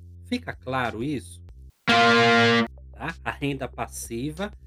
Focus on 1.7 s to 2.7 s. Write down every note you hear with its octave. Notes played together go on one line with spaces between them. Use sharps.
A#3 F4